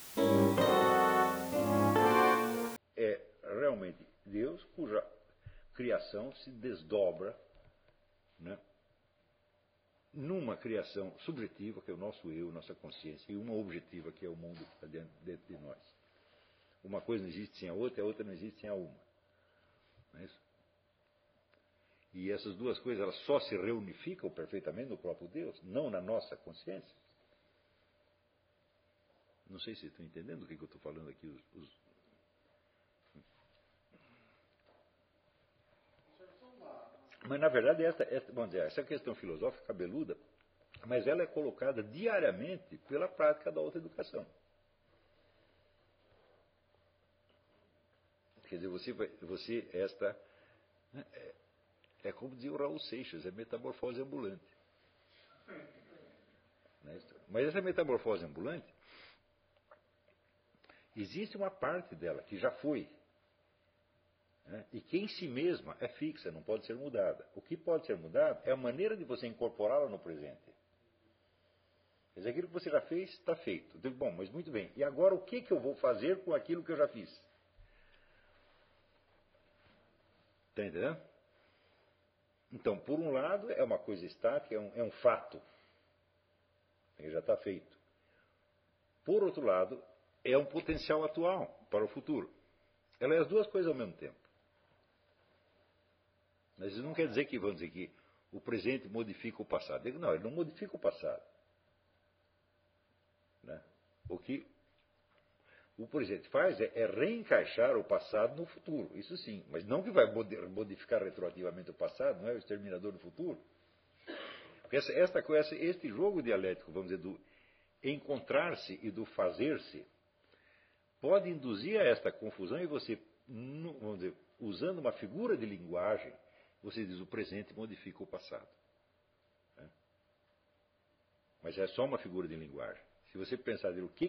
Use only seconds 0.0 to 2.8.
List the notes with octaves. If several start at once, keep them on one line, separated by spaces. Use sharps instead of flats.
G#2 G3 C#4 E4 A#4
F2 G3 F#4 A4 A#4 C5 D#5
G#2 C#4 D4 F4
A#2 F#4 A4 C5 D5
A#3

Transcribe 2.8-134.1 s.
é realmente Deus cuja criação se desdobra né, numa criação subjetiva, que é o nosso eu, nossa consciência, e uma objetiva, que é o mundo que está dentro, de nós. Uma coisa não existe sem a outra, a outra não existe sem a uma. Não é isso? E essas duas coisas elas só se reunificam perfeitamente no próprio Deus, não na nossa consciência. Não sei se estão entendendo o que, eu estou falando aqui. Os, os... Mas na verdade essa, essa, vamos dizer, essa questão filosófica cabeluda, mas ela é colocada diariamente pela prática da outra educação. Quer dizer, você, você esta, né, é, É como dizia o Raul Seixas, é metamorfose ambulante. Né? Mas essa metamorfose ambulante, existe uma parte dela que já foi. Né? E que em si mesma é fixa, não pode ser mudada. O que pode ser mudado é a maneira de você incorporá-la no presente. Dizer, aquilo que você já fez está feito. Bom, mas muito bem. E agora o que, que eu vou fazer com aquilo que eu já fiz? Está entendendo? Então, por um lado, é uma coisa estática, é um, é um fato. Ele já está feito. Por outro lado, é um potencial atual para o futuro. Ela é as duas coisas ao mesmo tempo. Mas isso não quer dizer que, vamos dizer que o presente modifica o passado. Digo, não, ele não modifica o passado. Né? O que o presente faz é, é, reencaixar o passado no futuro, isso sim, mas não que vai modificar retroativamente o passado, não é o exterminador do futuro. Porque essa, esta este jogo dialético, vamos dizer, do encontrar-se e do fazer-se, pode induzir a esta confusão e você, vamos dizer, usando uma figura de linguagem, você diz o presente modifica o passado. Né? Mas é só uma figura de linguagem. Se você pensar o que,